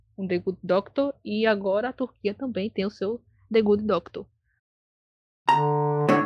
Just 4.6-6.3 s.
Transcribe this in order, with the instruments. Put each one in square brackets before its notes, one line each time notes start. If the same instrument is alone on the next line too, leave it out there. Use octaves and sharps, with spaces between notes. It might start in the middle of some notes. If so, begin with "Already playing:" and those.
[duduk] D3 [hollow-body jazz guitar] A#5
[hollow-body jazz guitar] A2 D3 [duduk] C#5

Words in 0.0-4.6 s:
um The Good Doctor e agora a Turquia também tem o seu The Good Doctor.